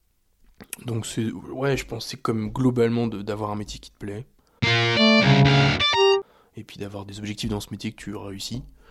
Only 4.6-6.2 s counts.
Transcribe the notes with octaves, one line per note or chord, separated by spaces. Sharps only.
A#3 F4
A3 D5
C2 C#3
D2 F5
D5
G4 A#5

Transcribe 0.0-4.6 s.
Donc c'est, ouais, je pense c'est comme globalement d'avoir un métier qui te plaît,